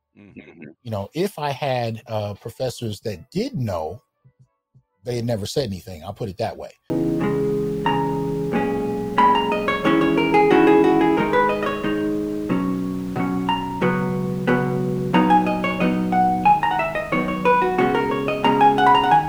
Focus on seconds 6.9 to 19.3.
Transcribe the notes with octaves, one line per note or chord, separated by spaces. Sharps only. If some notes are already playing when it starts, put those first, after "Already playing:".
Already playing: C#3 E3 B3 D#4
E2 C#3 G#3
E2 C#3 G#3 A#5
B1 A#2 G#3 C#4
B1 A#2 G#3 C#4 B5
A#5
D#5
C#5
E2 D#3 G#3 C#4 E4 C#5
C#5
A#4
G#4
E2 D#3 G#3 C#4 E4 F#4
G#4
F#4
G#4
G#2 D#3 G#3 D#4 A#4
B4
D#5
D#5
C#5
G#2 D#3 G#3 D#4
B2 F#3 C#4
B2 F#3 C#4
A#5
C#2 B2 F#3 B3
C#2 B2 F#3 B3
A#2 F#3 B3 D#4 A#5
G#5
D#5
C#5
A#2 F#3 B3 D#4 D#5
F#5
G#2 D#3 G#5
A#5
F#5
E5
D#5
G#2 D#3 F#3 B3 C#5
C#5
B4
F#4
C#2 B2 G#3 C#4 F#4
A#4
C#5
D#5
C#2 B2 G#3 C#4 A#5
G#5
F#5
B5
A#5
F#5
D#3 G#5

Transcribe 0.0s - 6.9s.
Mm-hmm. You know, if I had uh, professors that did know, they had never said anything. I'll put it that way.